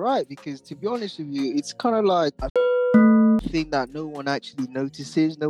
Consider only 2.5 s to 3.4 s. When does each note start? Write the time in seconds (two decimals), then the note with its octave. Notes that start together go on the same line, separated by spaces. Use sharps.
2.56 B4
2.94 A3